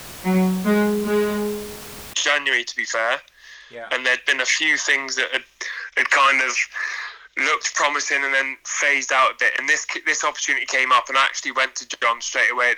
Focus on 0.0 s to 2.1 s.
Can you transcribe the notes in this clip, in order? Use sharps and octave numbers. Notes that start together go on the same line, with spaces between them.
F#3
G#3
G#3